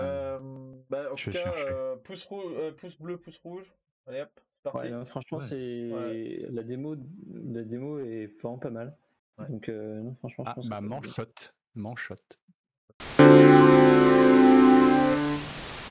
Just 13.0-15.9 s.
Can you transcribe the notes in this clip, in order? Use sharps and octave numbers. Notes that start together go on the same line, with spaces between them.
D3 G#3 C4 F4 F#4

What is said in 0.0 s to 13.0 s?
Euh, bah, en tout cas, euh, pouce, euh, pouce, bleu, pouce rouge. Allez hop, c'est parti. Ouais, franchement, c'est la démo, la démo est vraiment pas mal. Donc, non, franchement, je ah, pense bah, manchotte, manchotte.